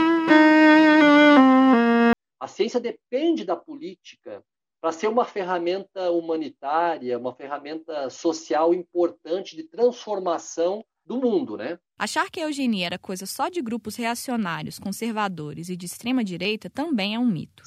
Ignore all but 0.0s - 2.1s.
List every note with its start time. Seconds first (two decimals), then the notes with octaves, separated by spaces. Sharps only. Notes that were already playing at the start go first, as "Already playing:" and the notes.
Already playing: E4
0.29 D#4
1.01 D4
1.37 C4
1.73 A#3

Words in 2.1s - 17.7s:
A ciência depende da política para ser uma ferramenta humanitária, uma ferramenta social importante de transformação do mundo, né? Achar que a eugenia era coisa só de grupos reacionários, conservadores e de extrema direita também é um mito.